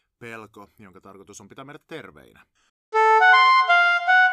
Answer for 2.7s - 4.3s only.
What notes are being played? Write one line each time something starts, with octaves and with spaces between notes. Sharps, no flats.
A4
F#5
C6
F5
F#5